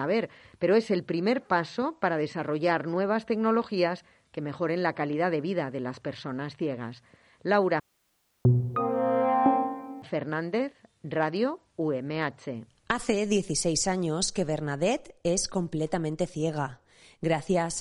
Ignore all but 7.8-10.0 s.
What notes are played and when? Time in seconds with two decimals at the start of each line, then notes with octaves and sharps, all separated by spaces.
8.45 B2
8.76 A#3 C4 D#6
9.46 C#4